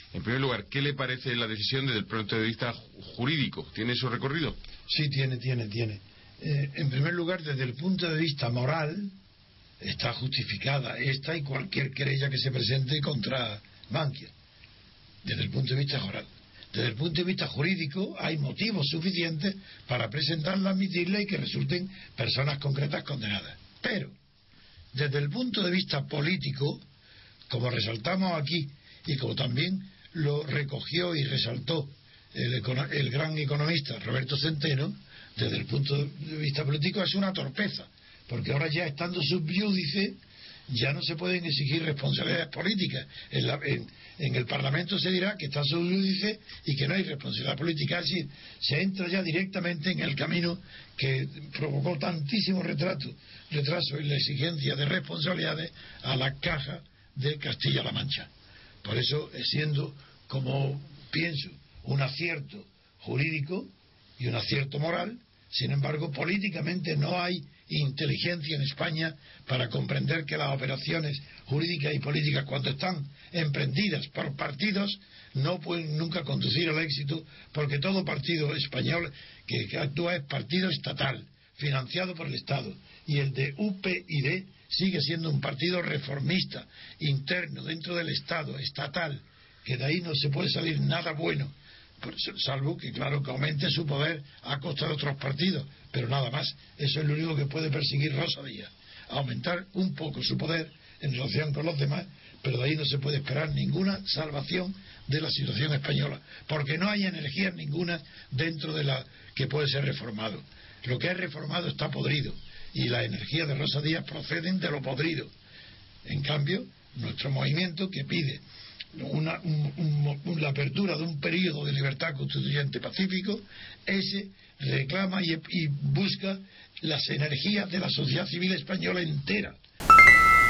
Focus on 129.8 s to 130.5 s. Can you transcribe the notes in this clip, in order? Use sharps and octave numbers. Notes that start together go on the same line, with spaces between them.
E6
C7
B6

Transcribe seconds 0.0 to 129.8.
En primer lugar, ¿qué le parece la decisión desde el punto de vista jurídico? ¿Tiene su recorrido? Sí, tiene, tiene, tiene. en primer lugar, desde el punto de vista moral, está justificada esta y cualquier querella que se presente contra Bankia desde el punto de vista moral. Desde el punto de vista jurídico hay motivos suficientes para presentarla, admitirla y que resulten personas concretas condenadas. Pero, desde el punto de vista político, como resaltamos aquí y como también lo recogió y resaltó el, gran economista Roberto Centeno, desde el punto de vista político es una torpeza, porque ahora ya estando subyúdice ya no se pueden exigir responsabilidades políticas. En, el Parlamento se dirá que está índice y que no hay responsabilidad política. Es decir, se entra ya directamente en el camino que provocó tantísimo retraso, retraso en la exigencia de responsabilidades a la caja de Castilla-La Mancha. Por eso, siendo, como pienso, un acierto jurídico y un acierto moral, sin embargo, políticamente no hay inteligencia en España para comprender que las operaciones jurídicas y políticas, cuando están emprendidas por partidos, no pueden nunca conducir al éxito, porque todo partido español que actúa es partido estatal, financiado por el Estado, y el de UPyD sigue siendo un partido reformista, interno, dentro del Estado, estatal, que de ahí no se puede salir nada bueno salvo que, claro, que aumente su poder a costa de otros partidos, pero nada más. Eso es lo único que puede perseguir Rosa Díaz, aumentar un poco su poder en relación con los demás, pero de ahí no se puede esperar ninguna salvación de la situación española, porque no hay energía ninguna dentro de la que puede ser reformado. Lo que es reformado está podrido y la energía de Rosa Díaz proceden de lo podrido. En cambio, nuestro movimiento que pide una, la apertura de un periodo de libertad constituyente pacífico, ese reclama y, busca las energías de la sociedad civil española entera.